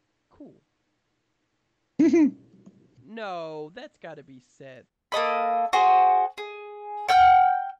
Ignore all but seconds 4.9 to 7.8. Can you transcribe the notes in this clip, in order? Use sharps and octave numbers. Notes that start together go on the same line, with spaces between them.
A#3 A4 D#5 B5
F#4 G#4 C5
G#4
F#5 G5 F6 G6